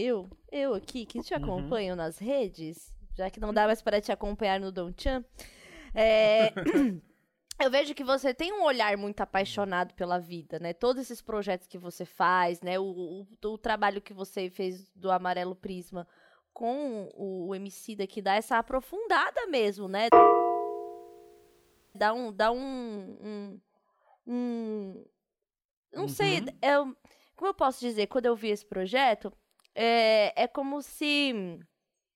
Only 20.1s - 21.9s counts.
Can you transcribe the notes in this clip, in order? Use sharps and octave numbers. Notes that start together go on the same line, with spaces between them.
F4 G#4 A#4 F5 B5